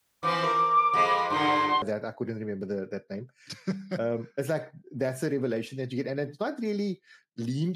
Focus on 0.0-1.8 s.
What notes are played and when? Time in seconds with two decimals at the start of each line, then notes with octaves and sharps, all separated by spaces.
0.23 E3 F3 C4 D6
0.43 A#4
0.94 F2 G#3
1.30 G2 A#2 D3 C6